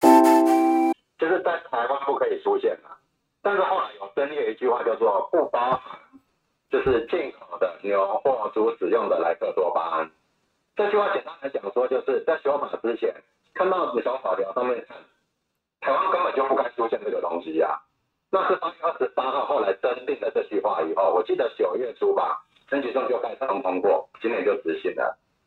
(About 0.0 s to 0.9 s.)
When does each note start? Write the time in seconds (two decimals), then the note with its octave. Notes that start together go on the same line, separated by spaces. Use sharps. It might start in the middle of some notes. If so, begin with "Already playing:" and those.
0.03 C4 E4 G4 A5
0.25 A5
0.47 G5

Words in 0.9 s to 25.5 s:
就是在台湾不可以出现嘛。但是后来有增列一句话叫做不包含，就是进口的牛或猪使用的莱克多巴胺。这句话简单来讲说，就是在修法之前，看到你从法条上面看，台湾根本就不该出现这个东西呀、啊。那是八月二十八号后来增订的这句话以后，我记得九月初吧，陈吉仲就开始通过，今年就执行了。